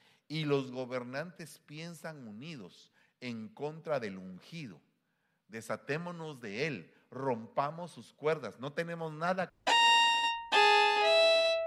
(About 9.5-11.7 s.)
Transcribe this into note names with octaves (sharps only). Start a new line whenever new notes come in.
A#5
G#4 A5
E5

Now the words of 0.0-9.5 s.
Y los gobernantes piensan unidos en contra del ungido. Desatémonos de él, rompamos sus cuerdas, no tenemos nada